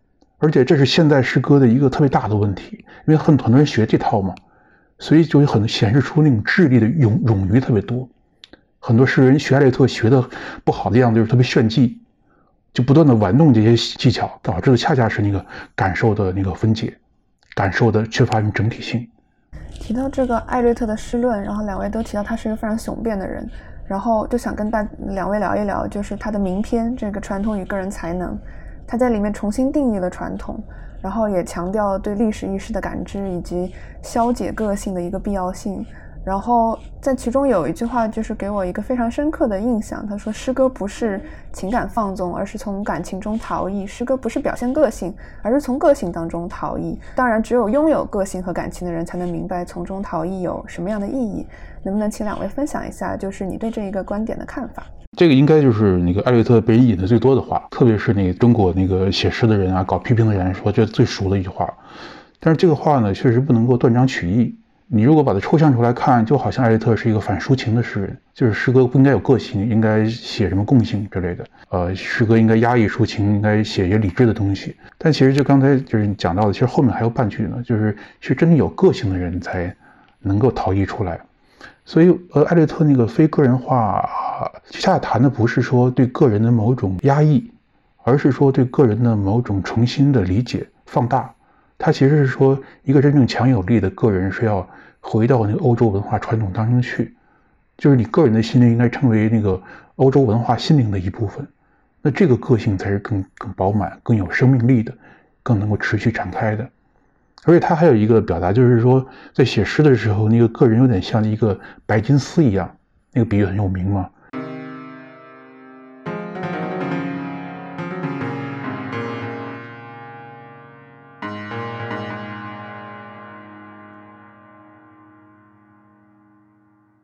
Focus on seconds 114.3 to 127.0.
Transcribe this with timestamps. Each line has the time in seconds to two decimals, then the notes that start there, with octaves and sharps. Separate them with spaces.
114.33 C3 D#3
116.06 F3 G#3
116.35 F#3
116.43 F3
116.53 D#3 F#3
116.63 F3
116.71 F#3
116.80 C#3 F3
116.91 C#3 F3
117.78 F3
117.91 F#3
118.03 C#3 F3
118.21 A#2 C#3
118.64 G#2 C3
118.92 A#2
119.22 A#2
121.22 G#2
121.51 A#2
121.80 A#2
121.91 G#2
122.10 G#2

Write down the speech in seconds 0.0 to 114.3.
而且这是现代诗歌的一个特别大的问题，因为很很多人学这套嘛，所以就有很显示出那种智力的冗冗余特别多。很多诗人学艾略特学的不好的样子，就是特别炫技，就不断的玩弄这些技巧，导致的恰恰是那个感受的那个分解，感受的缺乏一种整体性。提到这个艾略特的诗论，然后两位都提到他是一个非常雄辩的人，然后就想跟大两位聊一聊，就是他的名篇这个传统与个人才能。他在里面重新定义了传统，然后也强调对历史意识的感知以及消解个性的一个必要性。然后在其中有一句话，就是给我一个非常深刻的印象。他说：“诗歌不是情感放纵，而是从感情中逃逸；诗歌不是表现个性，而是从个性当中逃逸。当然，只有拥有个性和感情的人，才能明白从中逃逸有什么样的意义。能不能请两位分享一下，就是你对这一个观点的看法？”这个应该就是那个艾略特被人引的最多的话，特别是那个中国那个写诗的人啊，搞批评的人说这最熟的一句话。但是这个话呢，确实不能够断章取义。你如果把它抽象出来看，就好像艾略特是一个反抒情的诗人，就是诗歌不应该有个性，应该写什么共性之类的。呃，诗歌应该压抑抒情，应该写一些理智的东西。但其实就刚才就是你讲到的，其实后面还有半句呢，就是是真的有个性的人才能够逃逸出来。所以，呃，艾略特那个非个人化，恰恰谈的不是说对个人的某种压抑，而是说对个人的某种重新的理解、放大。他其实是说，一个真正强有力的个人是要回到那个欧洲文化传统当中去，就是你个人的心灵应该成为那个欧洲文化心灵的一部分，那这个个性才是更更饱满、更有生命力的，更能够持续展开的。而且他还有一个表达，就是说在写诗的时候，那个个人有点像一个白金丝一样，那个比喻很有名嘛，